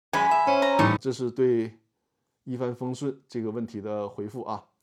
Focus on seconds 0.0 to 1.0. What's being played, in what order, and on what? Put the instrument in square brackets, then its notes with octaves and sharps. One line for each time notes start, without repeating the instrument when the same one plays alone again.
[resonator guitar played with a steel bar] F#2 G#3 C#4 [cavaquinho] G#5 B5
[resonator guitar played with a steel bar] E5
[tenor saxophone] C#4 [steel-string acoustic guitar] C5
[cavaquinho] A#5
[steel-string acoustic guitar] A2 G3 [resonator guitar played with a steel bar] E3 A3 D#4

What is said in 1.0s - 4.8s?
这是对一帆风顺这个问题的回复啊。